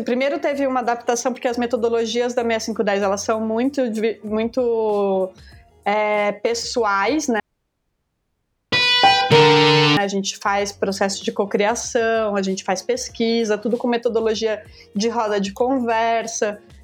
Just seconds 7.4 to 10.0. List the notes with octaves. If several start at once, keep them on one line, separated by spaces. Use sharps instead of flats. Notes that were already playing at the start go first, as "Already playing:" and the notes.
B4
G5
D3 D4 A#4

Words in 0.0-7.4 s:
Primeiro teve uma adaptação porque as metodologias da 6510 elas são muito muito é, pessoais, né?